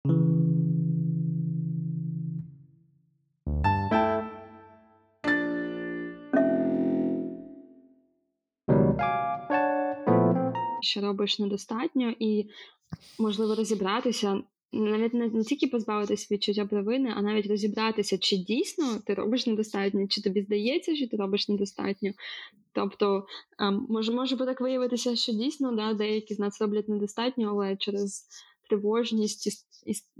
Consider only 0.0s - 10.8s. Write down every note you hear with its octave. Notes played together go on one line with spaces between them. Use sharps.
C#3 E3
D2
G2 A5
A3 E4 G5 A5
A#1 D4 A6
F1 C#4 E5
C#2 B2 D#3 F#3 G3
F5 G#5 D6
D4 C#5 F#5 A5
A#2 F3 A3 B3 E4
C4
A#5